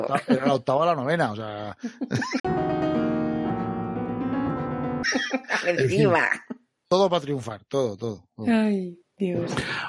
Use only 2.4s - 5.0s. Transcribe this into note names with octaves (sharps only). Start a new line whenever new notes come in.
F1 D#2 C#3 F3 F#4
D#4
D#4
D#4
A#3
A#1 A2 F#3
B3
B3
C4
C#4
F1 D#2 D3 F3 C4
B3
B3
B3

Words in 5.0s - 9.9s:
Encima. Todo para triunfar. Todo, todo. todo. Ay, Dios.